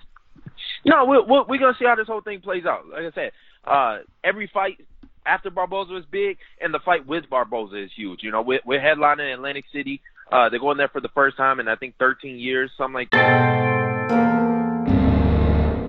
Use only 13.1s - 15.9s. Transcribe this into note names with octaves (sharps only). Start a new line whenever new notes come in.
G#2 B2 G#3 A4 C5 G5
E2 A#3
D1 G2 C4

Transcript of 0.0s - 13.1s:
No, we're we're, we're gonna see how this whole thing plays out. Like I said, uh, every fight after Barboza is big, and the fight with Barboza is huge. You know, we're, we're headlining in Atlantic City. Uh, they're going there for the first time in I think 13 years, something like